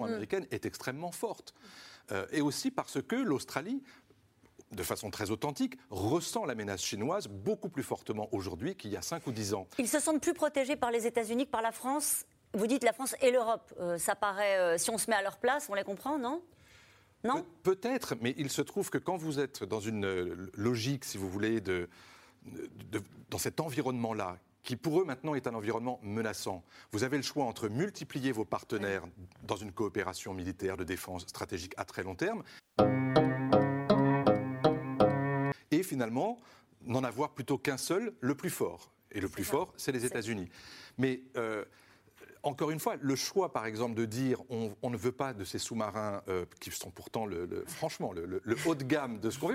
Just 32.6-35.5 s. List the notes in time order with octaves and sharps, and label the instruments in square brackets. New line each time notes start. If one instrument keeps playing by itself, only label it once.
[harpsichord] G#2 [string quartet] C3
[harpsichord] D#3
[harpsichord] G#2 [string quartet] C#3
[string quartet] C#3 [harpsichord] G#3
[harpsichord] G#2 [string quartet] C3
[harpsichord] D#3
[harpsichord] G#2 [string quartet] C#3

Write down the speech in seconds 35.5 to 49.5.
et finalement n'en avoir plutôt qu'un seul, le plus fort. Et le plus fort, c'est les États-Unis. Mais euh, encore une fois, le choix, par exemple, de dire on, ne veut pas de ces sous-marins euh, qui sont pourtant, le, franchement, le, haut de gamme de ce qu'on veut,